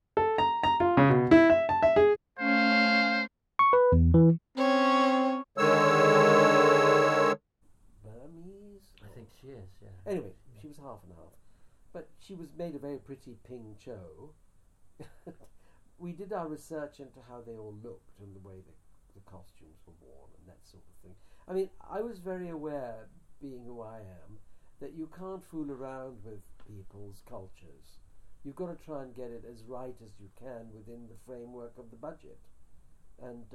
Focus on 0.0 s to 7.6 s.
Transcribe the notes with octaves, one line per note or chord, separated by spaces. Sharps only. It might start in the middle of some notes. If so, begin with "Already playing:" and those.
A4
A#5
A#5
F4
C#3
B2
E4
E5
A5
E5
G#4
A3 C#4 C5 F5
C#6
B4
E2
E3
C4 C#4 C#5
D3 D#3 G#3 C#5 E6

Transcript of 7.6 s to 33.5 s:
Burmese. I think she is, yeah. Anyway, she was half and half. But she was made a very pretty Ping Cho. we did our research into how they all looked and the way the, the costumes were worn and that sort of thing. I mean, I was very aware, being who I am, that you can't fool around with people's cultures. You've got to try and get it as right as you can within the framework of the budget. And,